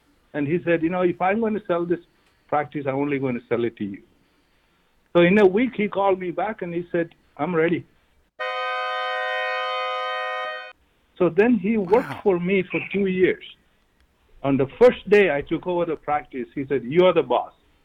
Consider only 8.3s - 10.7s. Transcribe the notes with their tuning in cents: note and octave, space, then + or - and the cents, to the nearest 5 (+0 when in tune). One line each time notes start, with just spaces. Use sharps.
C5 -30 D#5 +0 F#5 +0